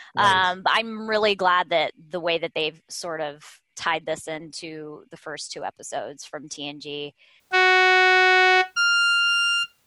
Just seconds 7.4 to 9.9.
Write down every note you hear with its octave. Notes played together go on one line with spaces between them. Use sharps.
F#4
F6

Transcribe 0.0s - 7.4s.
Um, I'm really glad that the way that they've sort of tied this into the first two episodes from TNG.